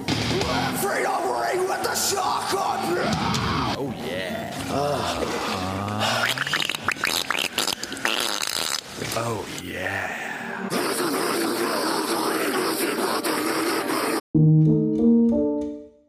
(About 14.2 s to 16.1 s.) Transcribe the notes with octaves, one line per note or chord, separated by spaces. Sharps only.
D#3
A3 D#4
A#3
D4 A4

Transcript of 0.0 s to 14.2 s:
Afraid of ring with the shotgun. Oh, yeah. Oh, yeah.